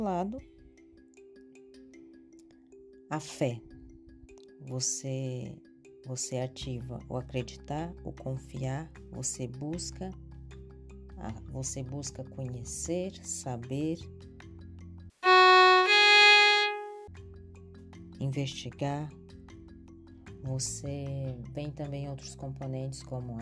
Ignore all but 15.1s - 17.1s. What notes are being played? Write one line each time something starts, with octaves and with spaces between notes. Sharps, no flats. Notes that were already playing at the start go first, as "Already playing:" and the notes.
F#4
G#4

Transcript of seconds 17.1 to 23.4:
investigar. Você tem também outros componentes como